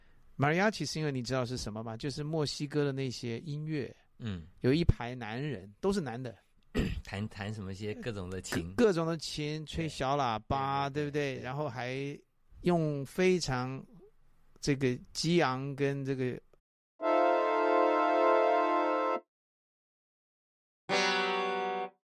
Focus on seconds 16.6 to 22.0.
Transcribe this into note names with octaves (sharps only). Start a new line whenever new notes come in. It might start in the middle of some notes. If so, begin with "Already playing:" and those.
D#4 F4 A4 C5 E5 F5
F#3 G3 B3